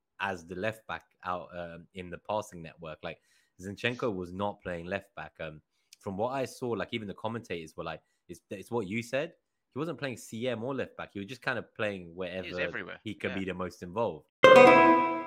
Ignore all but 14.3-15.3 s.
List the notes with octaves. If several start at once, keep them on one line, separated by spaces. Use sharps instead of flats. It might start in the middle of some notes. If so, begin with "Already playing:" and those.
C5
B3
E4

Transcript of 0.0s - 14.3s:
as the left back out um, in the passing network. Like Zinchenko was not playing left back. Um, from what I saw, like even the commentators were like, "It's it's what you said." He wasn't playing CM or left back. He was just kind of playing wherever he could yeah. be the most involved.